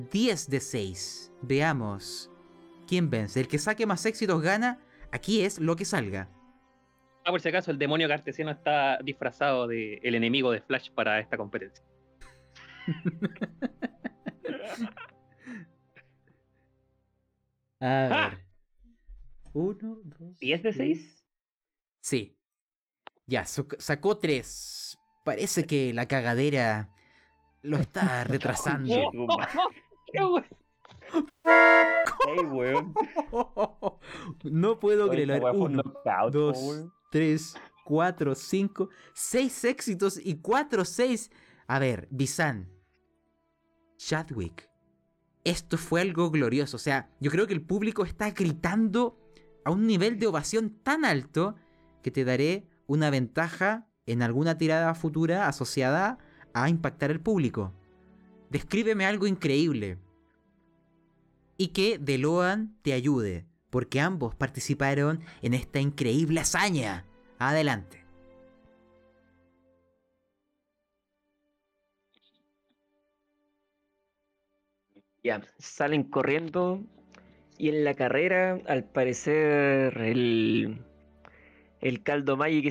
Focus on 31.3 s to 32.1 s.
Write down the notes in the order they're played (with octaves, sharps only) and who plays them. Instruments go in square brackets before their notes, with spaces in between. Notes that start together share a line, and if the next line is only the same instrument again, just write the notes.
[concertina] E4 A#4 C#5 F5 [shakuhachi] E5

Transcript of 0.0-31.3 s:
10 de 6. Veamos quién vence. El que saque más éxitos gana. Aquí es lo que salga. Ah, por si acaso, el demonio cartesiano está disfrazado de el enemigo de Flash para esta competencia. A ¡Ah! ver. 1, 2. ¿10 de 6? Sí. Ya, sacó 3. Parece que la cagadera lo está retrasando.